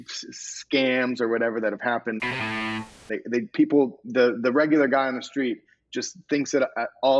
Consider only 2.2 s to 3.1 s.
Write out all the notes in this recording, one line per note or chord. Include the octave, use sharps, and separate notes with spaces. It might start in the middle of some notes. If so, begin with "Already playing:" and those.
B2
C3
A2